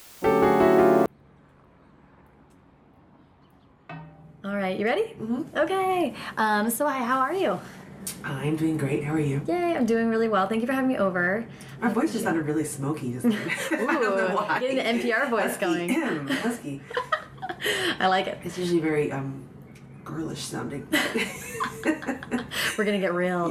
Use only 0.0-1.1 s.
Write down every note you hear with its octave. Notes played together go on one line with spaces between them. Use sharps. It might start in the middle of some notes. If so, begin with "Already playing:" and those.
D3 F#3 A3 C#4 G4 A4
F#4 G#4
E4 F#4
F4 G4